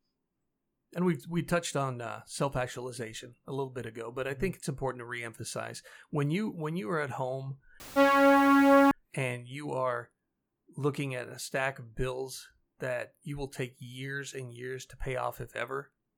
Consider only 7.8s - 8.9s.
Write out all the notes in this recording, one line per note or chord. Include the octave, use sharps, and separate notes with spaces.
C#4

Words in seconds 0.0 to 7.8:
And we we touched on uh, self actualization a little bit ago, but I think it's important to reemphasize when you when you are at home